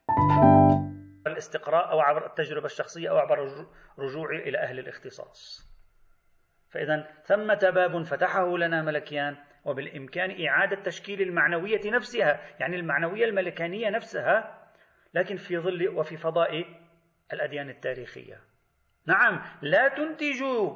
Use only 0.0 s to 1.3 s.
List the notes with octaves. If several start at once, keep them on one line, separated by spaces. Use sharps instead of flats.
A5
G1 B5
A5
E5
G2 G3 B3 D4 G5
G5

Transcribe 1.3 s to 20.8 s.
الاستقراء أو عبر التجربة الشخصية أو عبر الرجوع إلى أهل الاختصاص. فإذا ثمة باب فتحه لنا ملكيان وبالإمكان إعادة تشكيل المعنوية نفسها يعني المعنوية الملكانية نفسها لكن في ظل وفي فضاء الأديان التاريخية. نعم لا تنتج